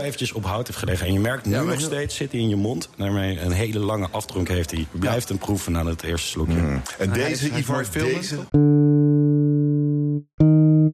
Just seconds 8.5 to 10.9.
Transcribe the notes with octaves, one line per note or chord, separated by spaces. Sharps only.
D3
D#3